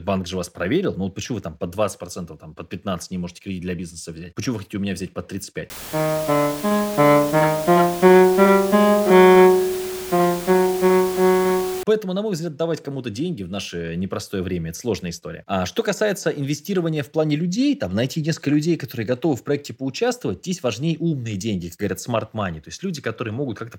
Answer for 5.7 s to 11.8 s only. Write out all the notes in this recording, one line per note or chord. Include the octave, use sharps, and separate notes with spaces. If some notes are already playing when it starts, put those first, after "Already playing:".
D#3
D3
G#3
D3
D#3
F3
F#3
G3
G#3
F#3
F3
F#3
F#3
F#3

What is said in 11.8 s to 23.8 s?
Поэтому, на мой взгляд, давать кому-то деньги в наше непростое время– это сложная история. А что касается инвестирования в плане людей, там, найти несколько людей, которые готовы в проекте поучаствовать, здесь важнее умные деньги, как говорят, smart money, то есть люди, которые могут как-то